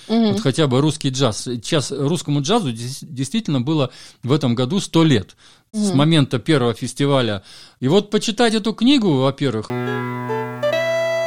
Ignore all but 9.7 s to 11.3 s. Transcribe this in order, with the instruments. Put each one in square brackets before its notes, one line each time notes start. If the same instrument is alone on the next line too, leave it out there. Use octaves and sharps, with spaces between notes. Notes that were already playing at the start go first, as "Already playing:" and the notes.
Already playing: [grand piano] B2
[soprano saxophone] G#4
A4
D5
E5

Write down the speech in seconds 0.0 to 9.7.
Вот хотя бы русский джаз. Сейчас русскому джазу действительно было в этом году сто лет с момента первого фестиваля. И вот почитать эту книгу, во-первых.